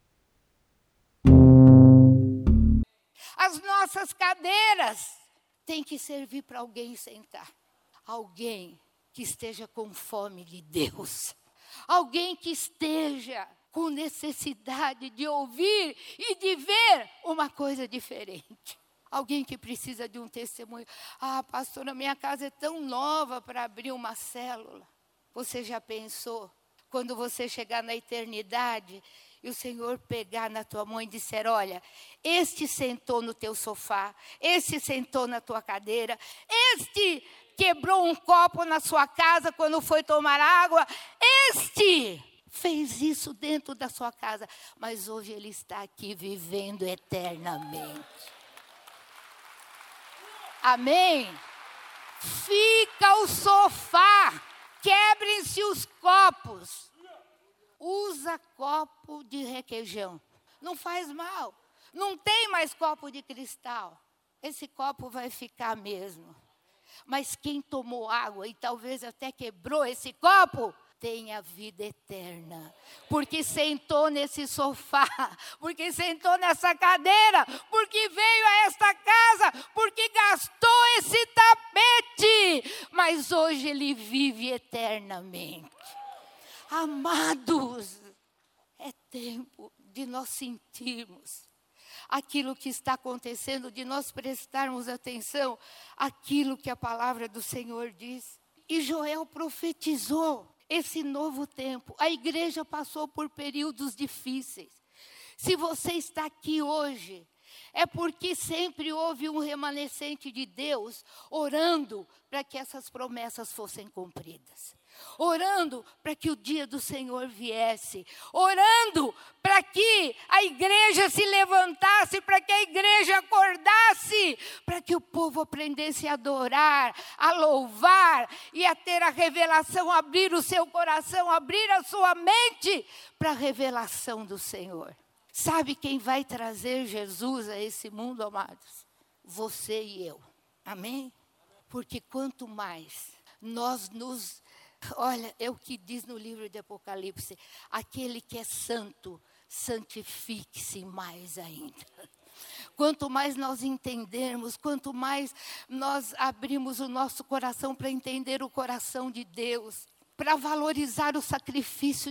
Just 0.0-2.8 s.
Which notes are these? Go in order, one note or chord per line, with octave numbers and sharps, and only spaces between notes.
E2 C3 C4
G#2
D1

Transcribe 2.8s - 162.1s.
As nossas cadeiras têm que servir para alguém sentar. Alguém que esteja com fome de Deus. Alguém que esteja com necessidade de ouvir e de ver uma coisa diferente. Alguém que precisa de um testemunho. Ah, pastora, minha casa é tão nova para abrir uma célula. Você já pensou? Quando você chegar na eternidade e o Senhor pegar na tua mão e disser: Olha, este sentou no teu sofá, este sentou na tua cadeira, este quebrou um copo na sua casa quando foi tomar água, este fez isso dentro da sua casa, mas hoje ele está aqui vivendo eternamente. Amém? Fica o sofá, quebrem-se os copos. Usa copo de requeijão. Não faz mal. Não tem mais copo de cristal. Esse copo vai ficar mesmo. Mas quem tomou água e talvez até quebrou esse copo, tem a vida eterna. Porque sentou nesse sofá, porque sentou nessa cadeira, porque veio a esta casa, porque gastou esse tapete, mas hoje ele vive eternamente. Amados, é tempo de nós sentirmos aquilo que está acontecendo, de nós prestarmos atenção àquilo que a palavra do Senhor diz. E Joel profetizou esse novo tempo. A igreja passou por períodos difíceis. Se você está aqui hoje, é porque sempre houve um remanescente de Deus orando para que essas promessas fossem cumpridas. Orando para que o dia do Senhor viesse, orando para que a igreja se levantasse, para que a igreja acordasse, para que o povo aprendesse a adorar, a louvar e a ter a revelação, abrir o seu coração, abrir a sua mente para a revelação do Senhor. Sabe quem vai trazer Jesus a esse mundo, amados? Você e eu. Amém? Porque quanto mais nós nos. Olha, é o que diz no livro de Apocalipse: aquele que é santo, santifique-se mais ainda. Quanto mais nós entendermos, quanto mais nós abrimos o nosso coração para entender o coração de Deus, para valorizar o sacrifício